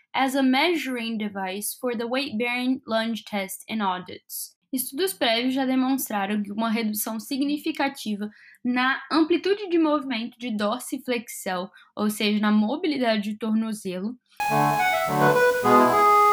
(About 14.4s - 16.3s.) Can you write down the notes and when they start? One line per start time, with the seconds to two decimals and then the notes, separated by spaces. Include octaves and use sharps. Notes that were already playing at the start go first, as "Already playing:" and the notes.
Already playing: G#5
14.50 D3 A3
14.79 F#5
14.93 E5
15.07 D3 F#3 A3
15.21 B4
15.35 B4
15.64 B2 G#3 B3 G#4
15.78 E4
15.92 G#4